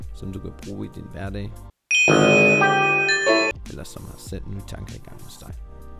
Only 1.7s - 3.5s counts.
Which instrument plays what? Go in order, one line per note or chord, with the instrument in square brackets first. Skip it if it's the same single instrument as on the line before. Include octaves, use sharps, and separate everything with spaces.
[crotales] D#7 G7
[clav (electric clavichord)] G#1 [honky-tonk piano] D3 F3
[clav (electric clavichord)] G4
[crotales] A6
[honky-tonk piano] E4 A4 C#5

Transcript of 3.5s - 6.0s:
eller som har sat nye tanker i gang hos dig.